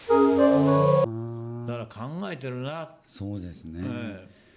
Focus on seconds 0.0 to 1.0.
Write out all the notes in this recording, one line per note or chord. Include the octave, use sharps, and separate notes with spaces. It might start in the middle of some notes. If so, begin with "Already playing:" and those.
F#2 G#4 A#4
F#2
C5 D5
D3
B4 C#5
F3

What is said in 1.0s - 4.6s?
だから考えてるな、そうですね、え。